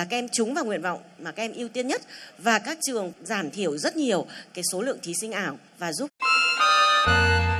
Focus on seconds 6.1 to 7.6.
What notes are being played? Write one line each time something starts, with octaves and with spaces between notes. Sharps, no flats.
C6 E6 F6 E7
D5 G5 D#6 F6
F2 A#3 A5 F#6